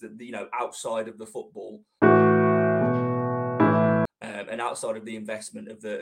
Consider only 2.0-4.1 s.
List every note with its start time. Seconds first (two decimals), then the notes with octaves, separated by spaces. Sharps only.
2.02 A2 E3 F#4
2.81 B2
3.60 A2 E3 E4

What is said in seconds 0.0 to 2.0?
that you know outside of the football